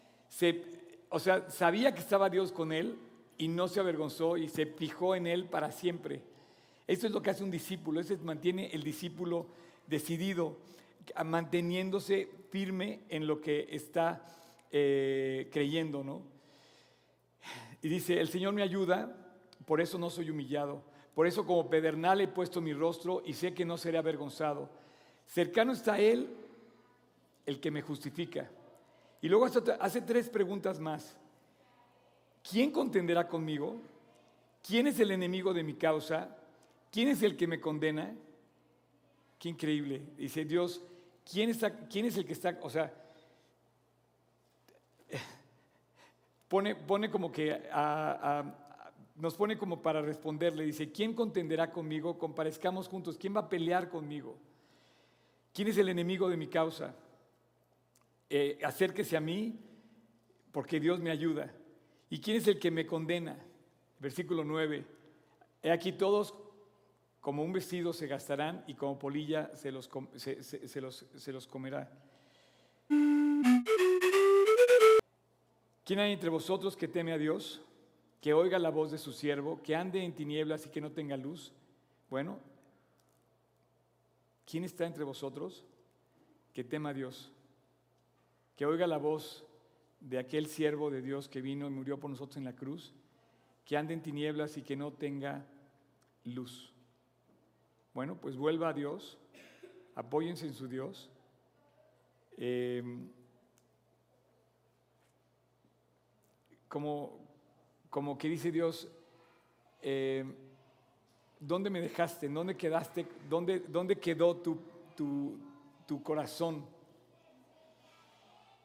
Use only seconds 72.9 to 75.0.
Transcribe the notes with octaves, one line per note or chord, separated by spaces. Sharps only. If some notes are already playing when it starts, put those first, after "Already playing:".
Already playing: D4
B3
A4
F#4
F#4
G4
A4
B4
B4
A4